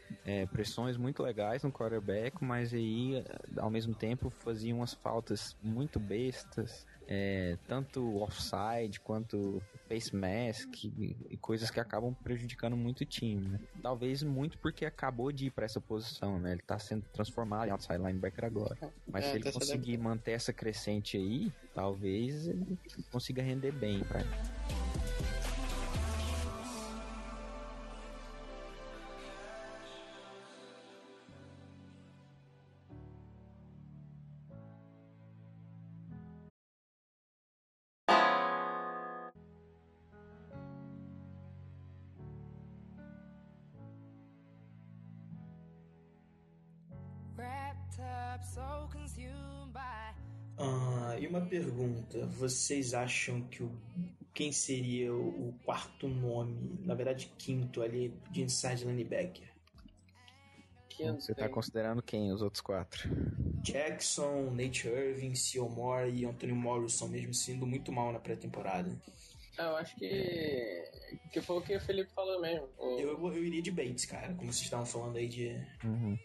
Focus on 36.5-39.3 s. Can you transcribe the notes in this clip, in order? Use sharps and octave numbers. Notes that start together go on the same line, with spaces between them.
F3 G#3 B3 C#4 E4